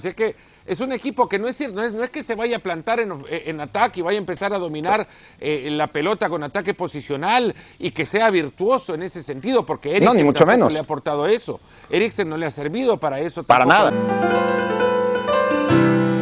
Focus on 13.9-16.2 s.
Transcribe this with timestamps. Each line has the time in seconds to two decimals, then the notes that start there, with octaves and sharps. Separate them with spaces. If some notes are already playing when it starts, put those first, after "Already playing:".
Already playing: A2 G3 B4
14.09 G4
14.22 F4
14.30 B4
14.35 C5
14.48 C5
14.58 B4
14.70 A4
14.80 B4
15.15 B4
15.28 D5
15.33 C5
15.51 D4
15.69 C3 E3 G3 E4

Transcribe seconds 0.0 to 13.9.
Es que es un equipo que no es, no es, no es que se vaya a plantar en, en ataque y vaya a empezar a dominar eh, la pelota con ataque posicional y que sea virtuoso en ese sentido, porque Eriksen ni mucho menos. le ha aportado eso. Eriksen no le ha servido para eso Para nada.